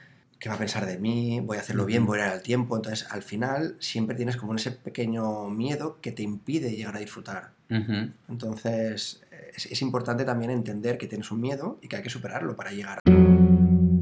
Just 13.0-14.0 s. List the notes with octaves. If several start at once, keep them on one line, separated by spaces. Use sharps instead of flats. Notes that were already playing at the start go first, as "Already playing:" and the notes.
F2 F#3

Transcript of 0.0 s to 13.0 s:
qué va a pensar de mí, voy a hacerlo bien, voy a ir al tiempo. Entonces, al final, siempre tienes como ese pequeño miedo que te impide llegar a disfrutar. Entonces, es, importante también entender que tienes un miedo y que hay que superarlo para llegar